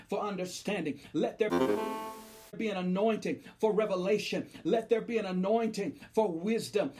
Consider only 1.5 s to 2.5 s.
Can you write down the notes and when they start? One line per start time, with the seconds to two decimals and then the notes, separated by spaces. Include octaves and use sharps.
1.51 F2
1.59 C3
1.68 G#2
1.76 A3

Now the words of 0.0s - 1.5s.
for understanding. Let there